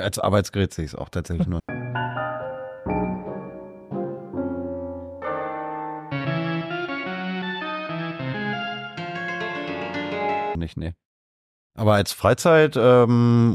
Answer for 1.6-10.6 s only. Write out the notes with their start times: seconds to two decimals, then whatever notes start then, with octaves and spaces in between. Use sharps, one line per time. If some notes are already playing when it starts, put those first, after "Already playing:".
1.69 B2 G#6 D7
1.95 F5 A5 B5 F#6 G#6 F7
2.16 D#5 G5 D#6 F6 A6
2.40 C5
2.86 B1 D4 G#4 G5 A5 D7
3.25 C#3 G3 D#4 F#4 A#4 C#5
3.91 C#3 G3 A#3 F4 G4 C5
4.33 F2 C#4
5.22 D#3 D4 A4 C5
6.12 C#3
6.26 E3
6.70 F4
6.89 C#4
7.06 F#3
7.43 A5
7.61 D#4
7.89 E3
8.19 C3
8.34 G#3
8.53 F5
8.97 F3
9.15 C#5
9.28 C5
9.40 A3
9.55 D4
9.67 F#2
9.81 A#3
9.94 D4
10.11 G#3
10.29 E5